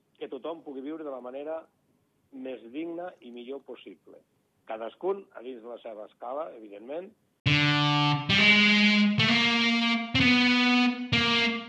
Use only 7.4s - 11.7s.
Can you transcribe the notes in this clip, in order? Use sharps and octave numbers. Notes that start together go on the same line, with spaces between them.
D3
G3
G#3
A3
A#3
C4
B3
A#3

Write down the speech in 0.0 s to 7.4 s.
que tothom pugui viure de la manera més digna i millor possible. Cadascun a dins de la seva escala, evidentment,